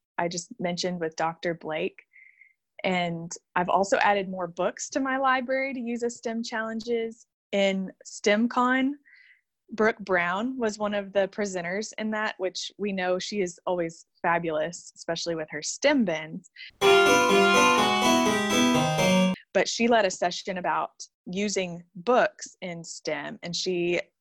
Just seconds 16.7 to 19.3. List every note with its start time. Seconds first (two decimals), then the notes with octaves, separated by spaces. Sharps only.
16.82 G3 F4
17.06 B3 D4
17.29 G3 F4
17.54 B3 D4
17.78 G#3 F#4
18.02 B3 E4
18.26 G#3 G4
18.50 B3 E4
18.74 D#3 C5
18.98 F#3 A#3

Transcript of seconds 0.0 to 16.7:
I just mentioned with Dr. Blake And I've also added more books to my library to use as STEM challenges. In STEMCon, Brooke Brown was one of the presenters in that, which we know she is always fabulous, especially with her STEM bins.